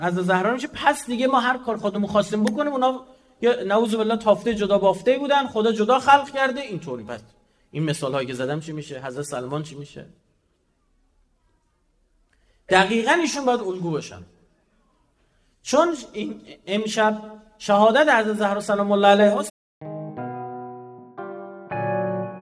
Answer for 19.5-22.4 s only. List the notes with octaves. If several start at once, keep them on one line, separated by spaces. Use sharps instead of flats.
D#3 G#3
B2 B3 F5
G3 F4 G4
A#2 D3 F#3 D5 G#5